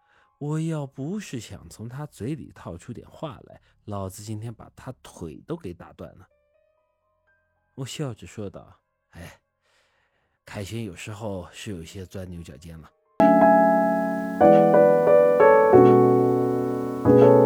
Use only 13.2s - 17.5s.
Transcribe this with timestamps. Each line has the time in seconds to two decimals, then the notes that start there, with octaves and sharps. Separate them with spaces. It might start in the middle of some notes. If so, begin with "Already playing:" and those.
Already playing: D3 F#3 A3 C#4 E5 G#5
13.41 E5 G#5
14.41 E3 G#3 B3 D5 F#5
14.74 B4 D5
15.07 B4 D5
15.40 A4 C#5
15.73 B2 G#3 C#4 F#4 A4
17.05 B2 A3 C#4 G#4 B4
17.22 A4 C#5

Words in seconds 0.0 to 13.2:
我要不是想从他嘴里套出点话来，老子今天把他腿都给打断了。我笑着说道：“哎，凯旋有时候是有些钻牛角尖了，